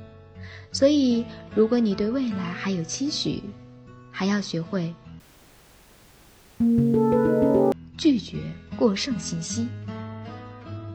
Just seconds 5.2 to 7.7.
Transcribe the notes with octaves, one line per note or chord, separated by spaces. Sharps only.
A#3
C#3
A4
B4
D#4
C#4
G4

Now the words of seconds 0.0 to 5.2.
所以，如果你对未来还有期许，还要学会